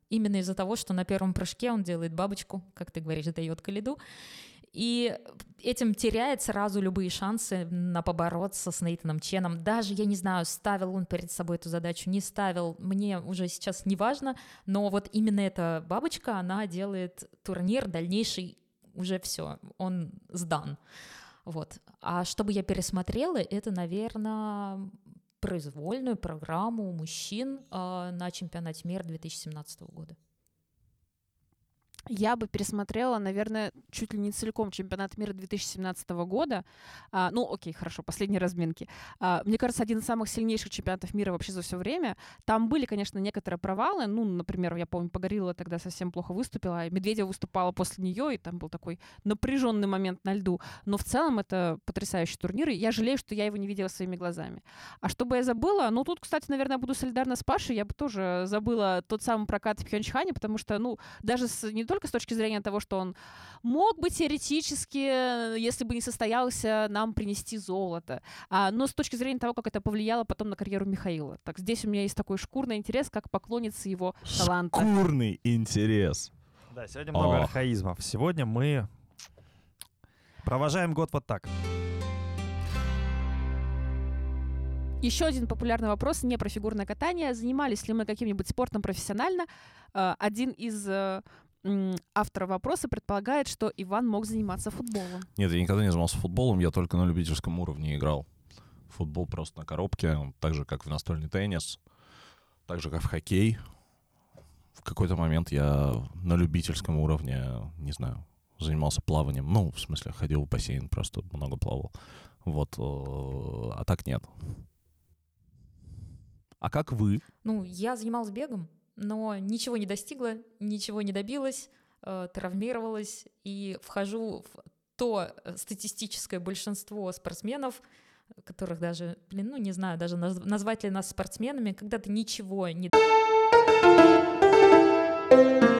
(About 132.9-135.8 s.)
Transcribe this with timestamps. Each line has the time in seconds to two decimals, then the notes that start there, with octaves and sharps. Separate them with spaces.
132.93 A4
133.52 A#4
133.68 A4
133.83 F4
133.98 E4
134.42 G4
134.53 A4
134.62 G4
134.72 E4
135.31 C4
135.62 A#3